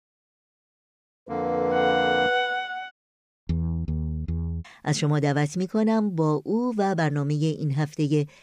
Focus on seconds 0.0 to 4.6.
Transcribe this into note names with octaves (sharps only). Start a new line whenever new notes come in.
F2 D3 A#3 B4
F#5
E2
D#2
E2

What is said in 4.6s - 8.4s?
از شما دعوت می کنم با او و برنامه این هفته